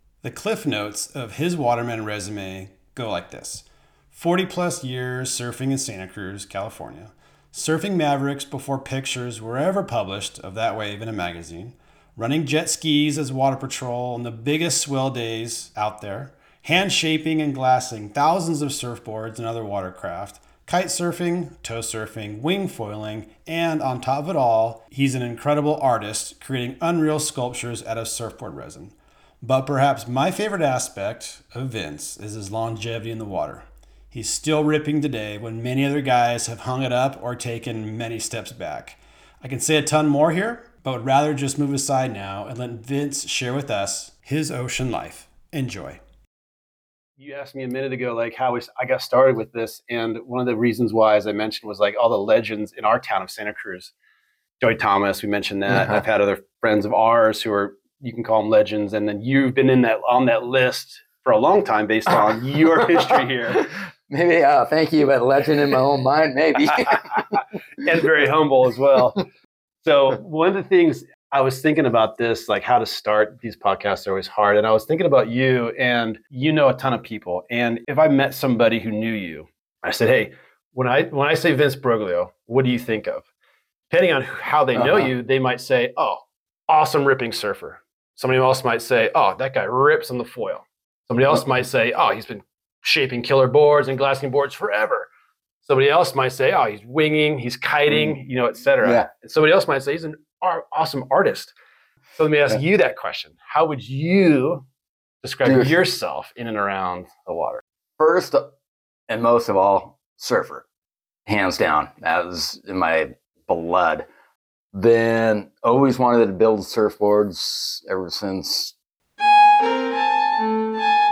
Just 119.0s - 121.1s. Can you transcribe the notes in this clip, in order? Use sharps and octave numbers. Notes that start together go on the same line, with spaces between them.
G#5
C4 A#4
G#5 A5
A3
G#5 A5